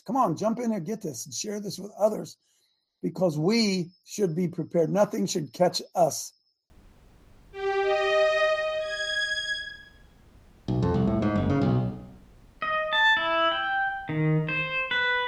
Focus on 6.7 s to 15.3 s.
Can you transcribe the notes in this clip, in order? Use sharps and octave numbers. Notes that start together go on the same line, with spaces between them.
G4
D#5
G#6
B1
F2
C2
A2
G#2
F#1
C#3
B1
D#5
A5
E4
G5
D#3
C5
B4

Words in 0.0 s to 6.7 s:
Come on, jump in there, get this, and share this with others, because we should be prepared. Nothing should catch us